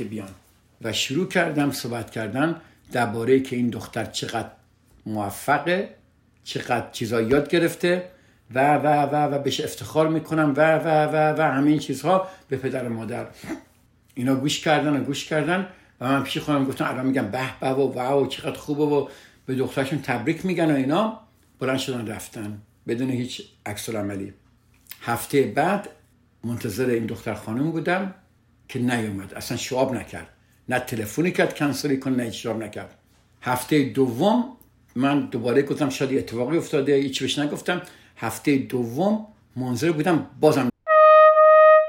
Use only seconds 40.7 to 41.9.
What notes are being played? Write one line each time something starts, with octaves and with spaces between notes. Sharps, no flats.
D#5
D#5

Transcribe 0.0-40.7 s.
بیان و شروع کردم صحبت کردن درباره که این دختر چقدر موفقه چقدر چیزا یاد گرفته و و و و بهش افتخار می‌کنم و و و و همین چیزها به پدر و مادر. اینا گوش کردن و گوش کردن و من پیش خودم گفتم الان میگم به به و واو چقدر خوبه و به دخترشون تبریک میگن و اینا. بلند شدن رفتن بدون هیچ عکس عملی هفته بعد منتظر این دختر خانم بودم که نیومد. اصلا شواب نکرد. نه تلفنی کرد کنسلی کن نه شواب نکرد. هفته دوم من دوباره گفتم شاید اتفاقی افتاده هیچ بهش نگفتم. هفته دوم منظر بودم بازم